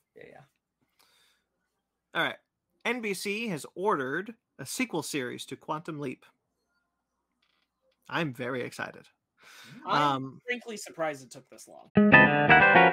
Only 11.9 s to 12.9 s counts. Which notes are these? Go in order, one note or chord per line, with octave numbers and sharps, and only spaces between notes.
G#3
C#2 E3 C4 D#5 A5 B5
D3
D#2 A#3 E4 F#5
G3 B4 C5
F3 C#4 F#4 A#4 B4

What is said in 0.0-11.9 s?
yeah, yeah. all right nbc has ordered a sequel series to quantum leap i'm very excited I'm um frankly surprised it took this long.